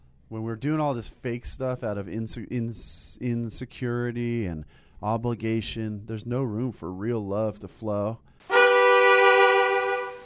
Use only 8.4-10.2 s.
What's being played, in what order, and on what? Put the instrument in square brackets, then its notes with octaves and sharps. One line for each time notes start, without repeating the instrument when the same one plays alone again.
[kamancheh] G4 B4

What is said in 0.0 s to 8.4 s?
When we're doing all this fake stuff out of inse- ins- insecurity and obligation, there's no room for real love to flow.